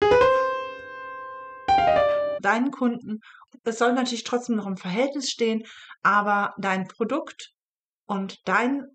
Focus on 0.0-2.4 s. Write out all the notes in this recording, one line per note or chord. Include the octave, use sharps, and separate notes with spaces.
G#4
B4
C5
G5
F5
D#5
D5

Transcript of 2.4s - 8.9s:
deinen Kunden. Es soll natürlich trotzdem noch im Verhältnis stehen, aber dein Produkt und dein,